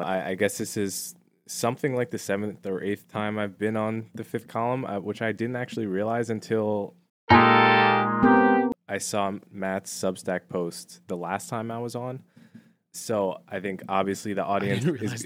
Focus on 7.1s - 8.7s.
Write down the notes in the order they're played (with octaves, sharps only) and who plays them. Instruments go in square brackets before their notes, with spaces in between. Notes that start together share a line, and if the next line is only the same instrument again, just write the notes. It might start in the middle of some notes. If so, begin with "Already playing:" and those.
[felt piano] A#2 G#5 [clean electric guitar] G#3 D#4 [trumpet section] A#3 G4 A4
[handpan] B3 C4 A#4 [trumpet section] G4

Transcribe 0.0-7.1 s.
I, I guess this is something like the seventh or eighth time I've been on the fifth column, uh, which I didn't actually realize until